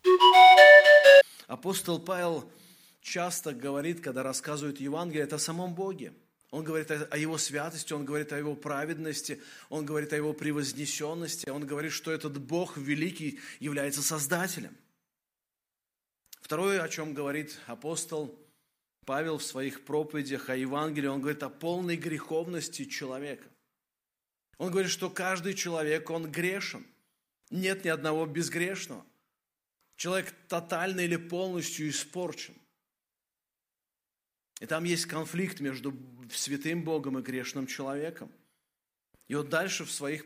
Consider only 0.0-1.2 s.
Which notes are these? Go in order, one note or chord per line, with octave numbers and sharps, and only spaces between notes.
F#4
B5
F#5
D5
D5
C#5